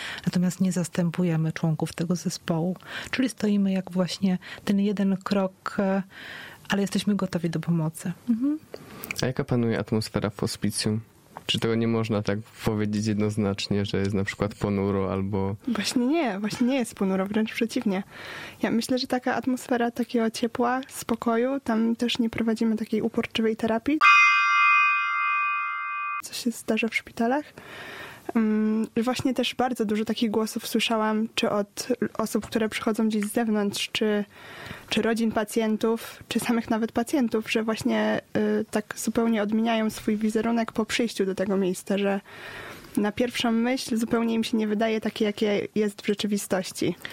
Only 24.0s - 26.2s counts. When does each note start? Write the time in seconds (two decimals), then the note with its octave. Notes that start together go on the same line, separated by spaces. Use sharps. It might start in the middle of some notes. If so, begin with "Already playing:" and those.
24.01 D6 D#6 F6 G6 C7 D#7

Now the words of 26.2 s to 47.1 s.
co się zdarza w szpitalach. Um, właśnie też bardzo dużo takich głosów słyszałam, czy od osób, które przychodzą gdzieś z zewnątrz, czy, czy rodzin pacjentów, czy samych nawet pacjentów, że właśnie y, tak zupełnie odmieniają swój wizerunek po przyjściu do tego miejsca, że na pierwszą myśl zupełnie im się nie wydaje takie, jakie jest w rzeczywistości.